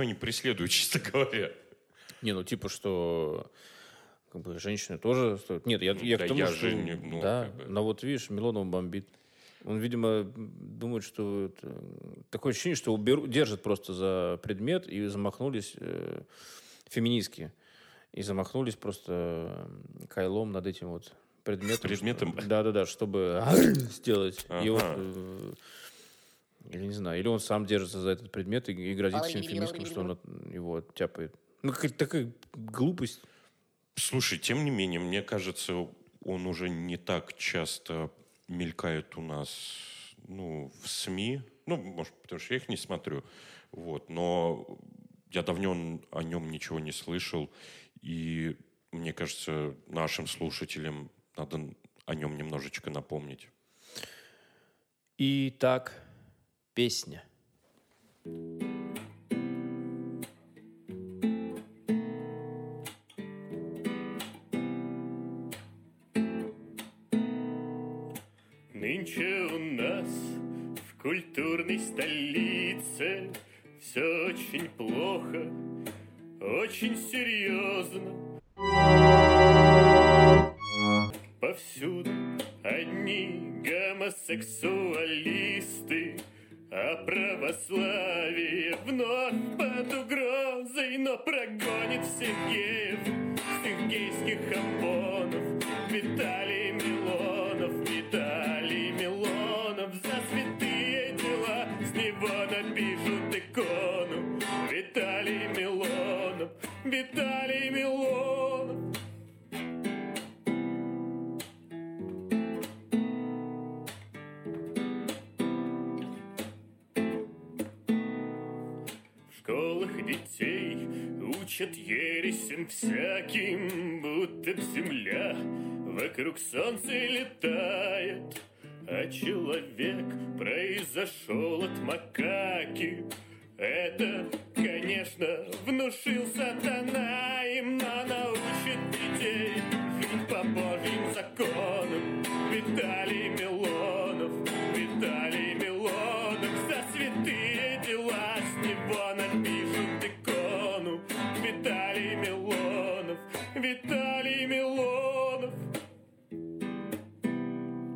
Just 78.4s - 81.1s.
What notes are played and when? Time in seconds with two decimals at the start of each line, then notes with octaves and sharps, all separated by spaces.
78.59 D#2 F#3 G4 B5
80.60 G#2 C#6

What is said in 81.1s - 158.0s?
Повсюду одни гомосексуалисты, а православие вновь под угрозой, но прогонит всех геев, всех гейских амбонов. Виталий Милонов, Виталий Милонов. В школах детей учат ересем всяким, будто б земля вокруг солнца летает, а человек произошел от макаки. Это, конечно, внушил сатана им, но научит детей жить по Божьим законам. Виталий Милонов, Виталий Милонов, за святые